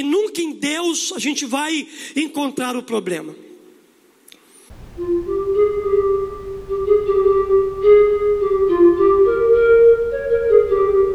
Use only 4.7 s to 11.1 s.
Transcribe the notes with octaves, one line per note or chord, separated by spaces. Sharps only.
F4
G4
G#4
G4
G4
G#4
G4
G4
G#4
G4
F4
G4
A#4
A#4
C#5
A#4
G#4
G4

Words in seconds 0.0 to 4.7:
nunca em Deus a gente vai encontrar o problema.